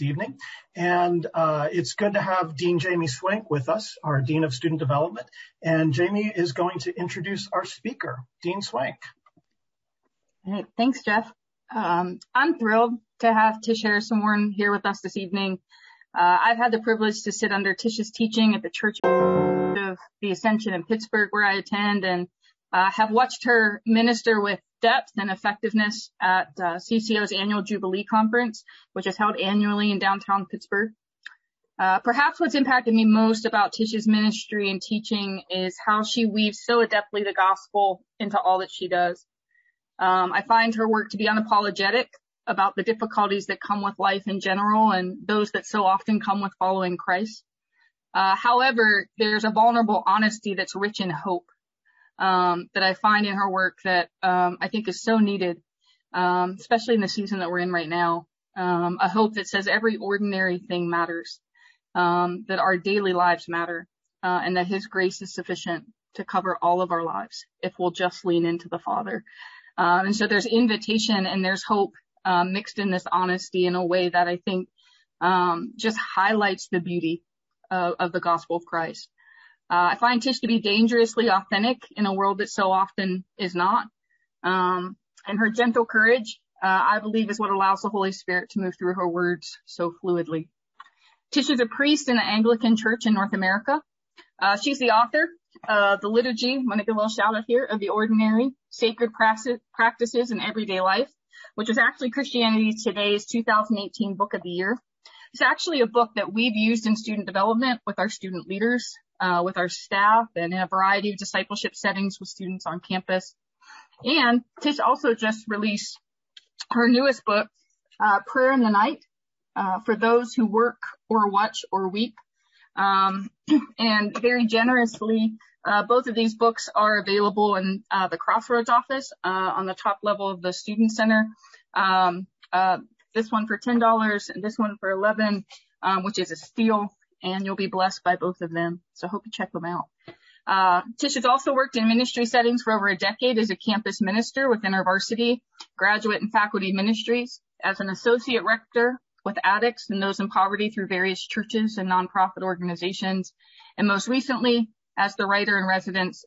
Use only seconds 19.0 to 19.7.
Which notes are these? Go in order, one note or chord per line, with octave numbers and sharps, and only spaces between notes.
F#3 C5
F#1
D3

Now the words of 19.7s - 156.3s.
of the Ascension in Pittsburgh where I attend and uh, have watched her minister with depth and effectiveness at uh, CCO's annual Jubilee Conference, which is held annually in downtown Pittsburgh. Uh, perhaps what's impacted me most about Tish's ministry and teaching is how she weaves so adeptly the gospel into all that she does. Um, I find her work to be unapologetic about the difficulties that come with life in general and those that so often come with following Christ. Uh, however, there's a vulnerable honesty that's rich in hope um, that I find in her work that um, I think is so needed, um, especially in the season that we're in right now. Um, a hope that says every ordinary thing matters, um, that our daily lives matter, uh, and that His grace is sufficient to cover all of our lives if we'll just lean into the Father. Um, and so there's invitation and there's hope mixed in this honesty in a way that I think just highlights the beauty of, of the gospel of Christ. Uh, I find Tish to be dangerously authentic in a world that so often is not. Um, and her gentle courage, uh, I believe is what allows the Holy Spirit to move through her words so fluidly. Tish is a priest in the Anglican Church in North America. Uh, she's the author of the liturgy, I'm going to give a little shout out here, of the ordinary sacred practices in everyday life, which is actually Christianity Today's 2018 book of the year. It's actually a book that we've used in student development with our student leaders uh, with our staff and in a variety of discipleship settings with students on campus. And Tish also just released her newest book, uh, Prayer in the Night, uh, for those who work or watch or weep. Um, and very generously, uh, both of these books are available in uh, the Crossroads office uh, on the top level of the Student Center. Um, this one for $10 and this one for 11 um, which is a steal and you'll be blessed by both of them. So hope you check them out. Uh, Tish has also worked in ministry settings for over a decade as a campus minister with InterVarsity, graduate and faculty ministries, as an associate rector with addicts and those in poverty through various churches and nonprofit organizations, and most recently as the writer in residence